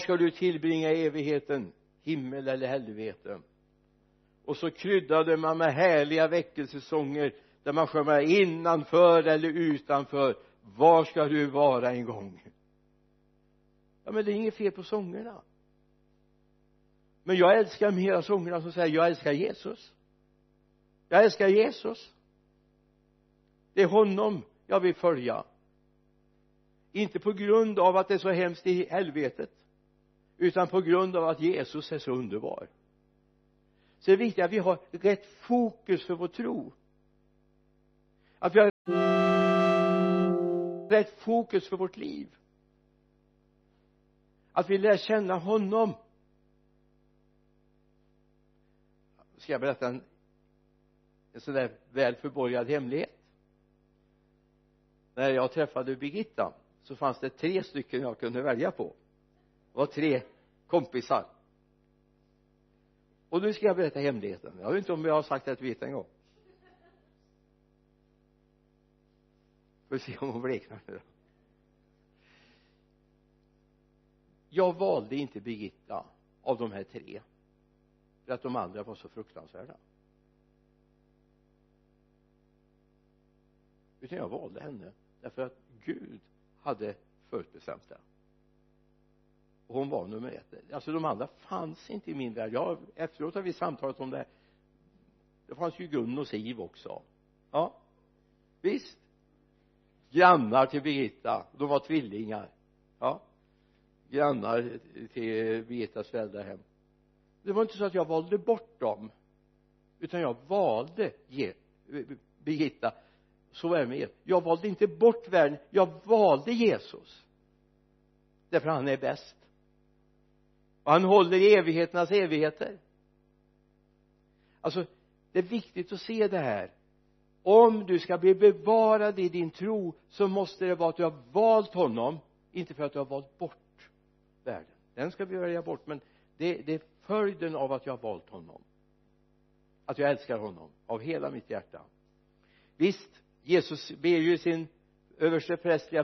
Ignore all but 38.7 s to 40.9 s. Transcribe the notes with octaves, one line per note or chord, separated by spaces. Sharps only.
F3 F#3 G4 E5